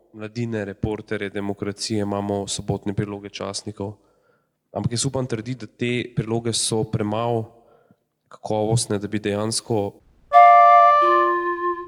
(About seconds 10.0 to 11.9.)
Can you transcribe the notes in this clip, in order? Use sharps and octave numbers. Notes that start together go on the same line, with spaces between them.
D5 F5
F4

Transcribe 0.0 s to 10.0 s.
mladine, reporterje, demokracije, imamo sobotne priloge časnikov, ampak jaz upam trditi, da te priloge so premalo kakovostne, da bi dejansko